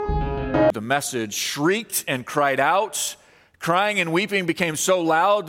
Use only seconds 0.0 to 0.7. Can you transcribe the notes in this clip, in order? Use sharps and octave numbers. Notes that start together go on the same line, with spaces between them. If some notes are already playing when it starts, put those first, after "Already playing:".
Already playing: G#4
D3
C#3
C3
C#3 D#4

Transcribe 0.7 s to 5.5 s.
the message shrieked and cried out. Crying and weeping became so loud